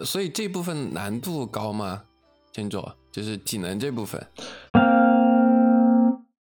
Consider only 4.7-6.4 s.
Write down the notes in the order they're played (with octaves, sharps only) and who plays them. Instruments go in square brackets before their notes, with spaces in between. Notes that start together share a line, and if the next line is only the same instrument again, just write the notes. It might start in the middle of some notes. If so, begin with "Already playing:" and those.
[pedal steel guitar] A#3 C4 F5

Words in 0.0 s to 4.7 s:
所以这部分难度高吗？先做就是体能这部分，